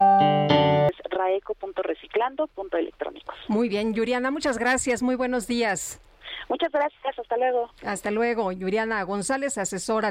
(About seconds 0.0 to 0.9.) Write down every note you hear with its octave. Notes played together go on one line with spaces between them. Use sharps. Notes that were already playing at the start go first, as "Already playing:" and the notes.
Already playing: G3 G4
D3
F#2 D3 D4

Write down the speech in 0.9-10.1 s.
es raeco.reciclando.electrónicos. Muy bien, Yuriana, muchas gracias. Muy buenos días. Muchas gracias, hasta luego. Hasta luego. Yuriana González, asesora